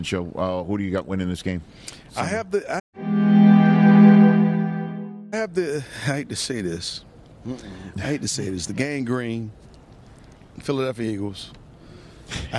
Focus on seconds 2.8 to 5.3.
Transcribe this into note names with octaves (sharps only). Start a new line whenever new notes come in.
E3 G#3 B3 G4